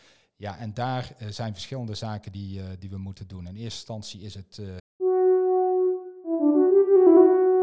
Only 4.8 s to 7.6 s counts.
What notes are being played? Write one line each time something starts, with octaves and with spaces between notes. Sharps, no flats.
F#4
E4
D4
F#4
G4
G4
F#4
E4
F#4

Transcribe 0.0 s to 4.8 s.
Ja, en daar zijn verschillende zaken die, die we moeten doen. In eerste instantie is het